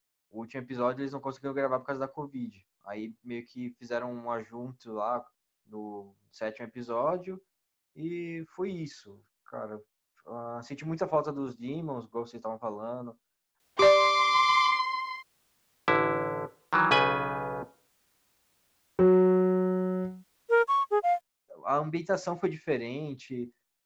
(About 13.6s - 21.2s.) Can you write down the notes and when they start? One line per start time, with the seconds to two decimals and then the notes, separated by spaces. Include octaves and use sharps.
13.79 G4 D5 C6 D6
15.88 A1 D3 E4
16.73 D#3 E3 F#3
16.91 B1 C#3 B4 G#5
18.99 F#3
20.50 A#4
20.68 C#6
20.91 G#4
21.03 F5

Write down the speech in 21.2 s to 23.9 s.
A ambientação foi diferente.